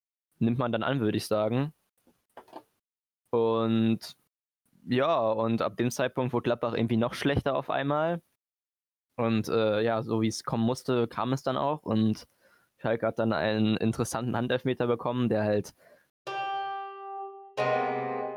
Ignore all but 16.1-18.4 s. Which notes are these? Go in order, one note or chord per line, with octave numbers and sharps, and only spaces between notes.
G4
C3 G#3 A#3 B3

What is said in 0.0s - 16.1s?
nimmt man dann an, würde ich sagen. Und ja, und ab dem Zeitpunkt wurde Gladbach irgendwie noch schlechter auf einmal. Und äh, ja, so wie es kommen musste, kam es dann auch. Und Schalke hat dann einen interessanten Handelfmeter bekommen, der halt,